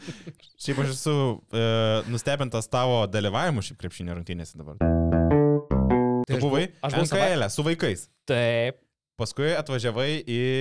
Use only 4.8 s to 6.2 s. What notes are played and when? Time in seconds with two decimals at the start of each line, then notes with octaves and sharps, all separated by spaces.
4.81 E2
5.12 E2
5.31 D3
5.71 C2
5.90 B2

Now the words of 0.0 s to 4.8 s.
šiaip aš esu e, nustebintas tavo dalyvavimu šiaip krepšinio rungtynėse dabar.